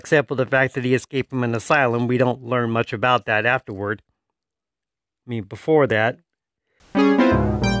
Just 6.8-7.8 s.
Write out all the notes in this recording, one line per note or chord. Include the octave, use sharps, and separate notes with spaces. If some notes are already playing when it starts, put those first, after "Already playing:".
G3 C#4 G#4
B3 C4 E4 F4 C5
C#2 G#2 B2
A1 A#2 G3 G5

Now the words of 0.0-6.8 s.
except for the fact that he escaped from an asylum, we don't learn much about that afterward me before that.